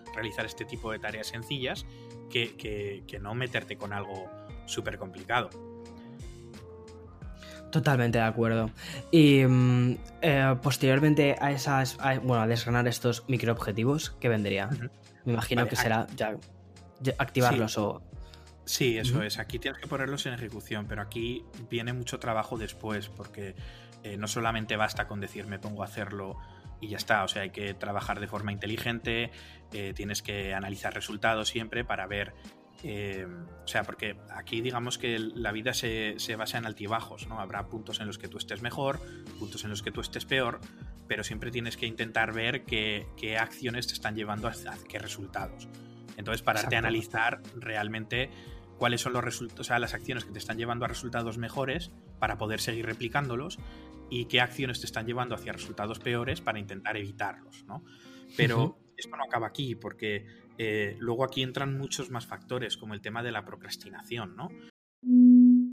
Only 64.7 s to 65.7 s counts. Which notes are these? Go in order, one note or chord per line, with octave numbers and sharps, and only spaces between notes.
B3